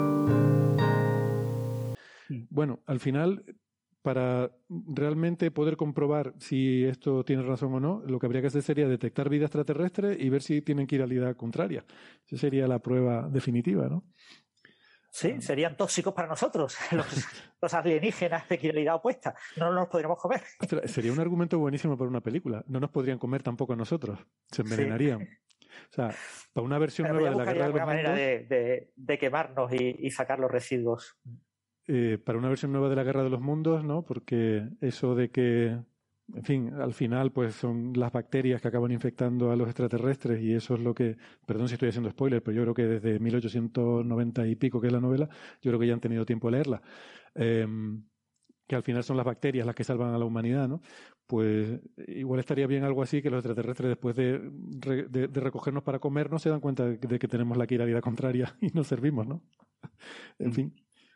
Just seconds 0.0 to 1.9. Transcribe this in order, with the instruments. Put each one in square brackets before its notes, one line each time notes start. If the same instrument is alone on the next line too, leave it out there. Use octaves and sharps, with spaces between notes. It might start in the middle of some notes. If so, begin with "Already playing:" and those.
Already playing: [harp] D3 G3 A#3 D6
A#2 G#3 C4
A#2 G#3 C4 A#5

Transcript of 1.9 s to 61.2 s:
Bueno, al final, para realmente poder comprobar si esto tiene razón o no, lo que habría que hacer sería detectar vida extraterrestre y ver si tienen kiralidad contraria. Esa sería la prueba definitiva, ¿no? Sí, serían tóxicos para nosotros, los, alienígenas de kiralidad opuesta. No nos podríamos comer. Sería un argumento buenísimo para una película. No nos podrían comer tampoco a nosotros. Se envenenarían. O sea, para una versión nueva de la guerra de los manera de, de, quemarnos y, sacar los residuos. Eh, para una versión nueva de la guerra de los mundos, ¿no? Porque eso de que en fin, al final, pues son las bacterias que acaban infectando a los extraterrestres y eso es lo que, perdón si estoy haciendo spoiler, pero yo creo que desde 1890 y pico, que es la novela, yo creo que ya han tenido tiempo de leerla, em, que al final son las bacterias las que salvan a la humanidad, ¿no? Pues igual estaría bien algo así que los extraterrestres después de, de, recogernos para comernos se dan cuenta de que tenemos la quiralidad contraria y nos servimos, ¿no? en fin